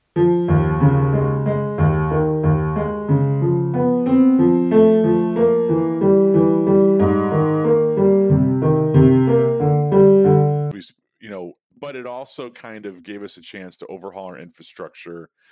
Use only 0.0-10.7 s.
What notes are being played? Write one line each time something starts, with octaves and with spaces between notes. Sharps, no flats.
F3
D#2
C#3
G#3
G#3
D#2
D#3
D#2
G#3
C#3
F3
B3
C4
F3
A3
F3
A#3
E3
G3
E3
G3
G#2
D#3
A#3
G3
C3
D#3
C3
A#3
D3
G3
D3